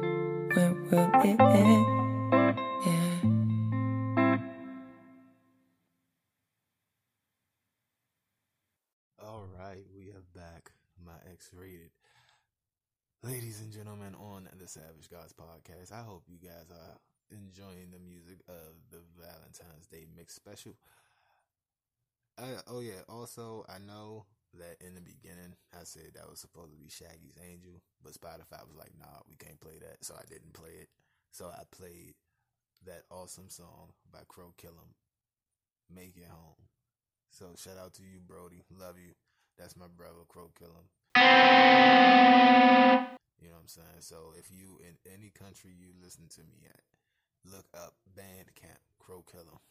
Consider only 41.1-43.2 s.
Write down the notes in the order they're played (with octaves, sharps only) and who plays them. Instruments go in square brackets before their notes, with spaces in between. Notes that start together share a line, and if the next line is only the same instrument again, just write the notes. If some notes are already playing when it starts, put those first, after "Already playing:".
[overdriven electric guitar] B3 C4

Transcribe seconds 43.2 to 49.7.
You know what I'm saying? So if you in any country you listen to me at, look up Bandcamp, Crow Killam.